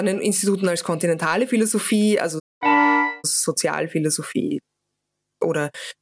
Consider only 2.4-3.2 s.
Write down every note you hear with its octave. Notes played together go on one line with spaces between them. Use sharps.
D4 A#4 F#5 A5 B5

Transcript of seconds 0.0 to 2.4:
den Instituten als kontinentale Philosophie, also